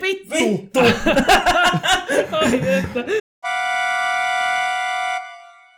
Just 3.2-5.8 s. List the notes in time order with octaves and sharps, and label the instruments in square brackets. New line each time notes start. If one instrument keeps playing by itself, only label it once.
[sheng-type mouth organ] F5 F#5 B5 D6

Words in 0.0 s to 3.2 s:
vittu! Ai että,